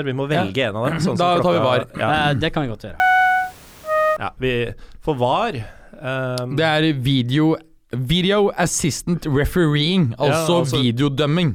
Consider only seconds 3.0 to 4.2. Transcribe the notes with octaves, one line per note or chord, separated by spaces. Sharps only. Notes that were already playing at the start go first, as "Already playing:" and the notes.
Already playing: F#5
D#5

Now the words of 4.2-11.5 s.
ja, vi, for VAR um, Det er video Video Assistant Refereeing, altså, altså- videodømming.